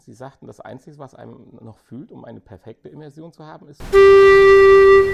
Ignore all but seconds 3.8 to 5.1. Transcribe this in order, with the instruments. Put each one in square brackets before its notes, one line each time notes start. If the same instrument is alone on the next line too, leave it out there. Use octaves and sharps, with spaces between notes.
[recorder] G4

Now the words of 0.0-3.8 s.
Sie sagten, das Einzige, was einem noch fühlt, um eine perfekte Immersion zu haben, ist